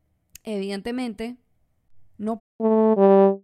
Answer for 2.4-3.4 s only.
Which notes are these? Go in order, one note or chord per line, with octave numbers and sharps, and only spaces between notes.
A3
G3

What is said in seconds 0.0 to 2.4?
evidentemente no